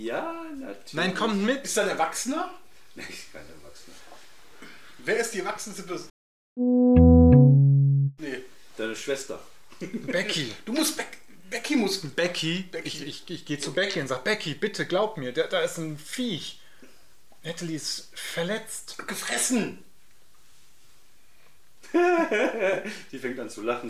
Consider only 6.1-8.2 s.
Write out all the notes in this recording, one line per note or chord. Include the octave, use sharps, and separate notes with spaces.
B3
E2
C#3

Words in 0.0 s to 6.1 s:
Ja, natürlich. Nein, kommt mit. Ist da ein Erwachsener? Nein, ist kein Erwachsener. Wer ist die erwachsenste Person?